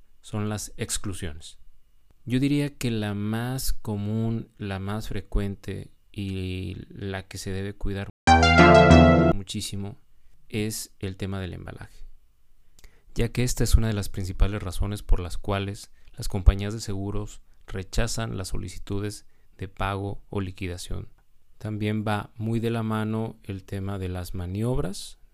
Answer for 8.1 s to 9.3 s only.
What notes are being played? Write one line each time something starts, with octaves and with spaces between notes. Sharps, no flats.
E2 G5
F5
D3 F3 E5
E5
E2 E5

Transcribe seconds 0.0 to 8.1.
son las exclusiones. Yo diría que la más común, la más frecuente y la que se debe cuidar